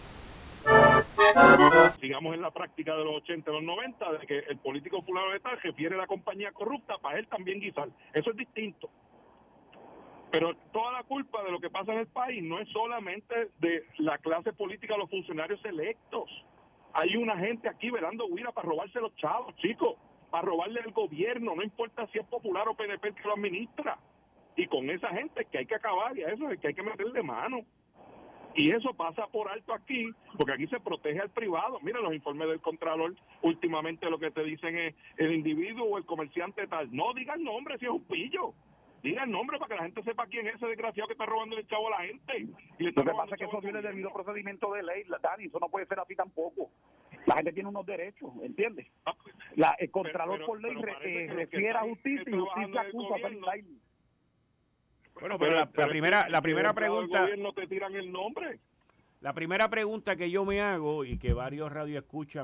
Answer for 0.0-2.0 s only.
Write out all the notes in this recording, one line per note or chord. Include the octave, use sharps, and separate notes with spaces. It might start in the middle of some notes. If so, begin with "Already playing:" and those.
D#2 C3 A4 D5
G#4 D#5 A5 C#6 D#6
D#2 A#2 B3 C#4 C5 F5
D3 D4 F#4 B5 C6
D#3 F3 B4 E5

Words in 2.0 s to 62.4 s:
sigamos en la práctica de los 80 y los 90, de que el político fulano de tal refiere la compañía corrupta para él también guisar. Eso es distinto. Pero toda la culpa de lo que pasa en el país no es solamente de la clase política, los funcionarios electos. Hay una gente aquí velando huida para robarse los chavos, chicos, para robarle al gobierno, no importa si es popular o PNP que lo administra. Y con esa gente que hay que acabar y a eso es que hay que meterle mano. Y eso pasa por alto aquí, porque aquí se protege al privado. Mira los informes del Contralor, últimamente lo que te dicen es el individuo o el comerciante tal. No digan nombre si es un pillo. Diga el nombre para que la gente sepa quién es ese desgraciado que está robando el chavo a la gente. Y Lo que pasa es que eso viene del debido procedimiento de ley, Dani, eso no puede ser así tampoco. La gente tiene unos derechos, ¿entiendes? Ah, pues, la, el Contralor por ley eh, refiere a justicia y justicia acusa a Bueno, pero, la, primera, la primera pregunta... no te tiran el nombre. La primera pregunta que yo me hago y que varios radioescuchas